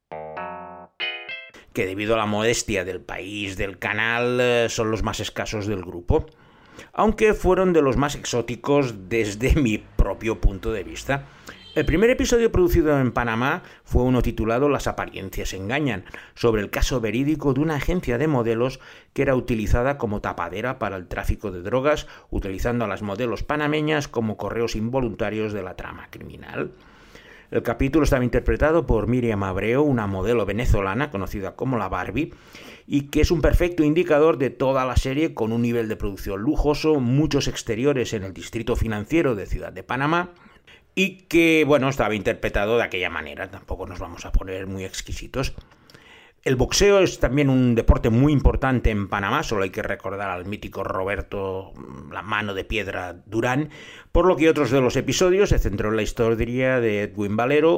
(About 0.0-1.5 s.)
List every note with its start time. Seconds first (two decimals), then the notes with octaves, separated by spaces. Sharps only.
0.12 D#2
0.37 F2 F#3
1.00 F4 G#4 B4 D#5 F#5
1.29 C5 E5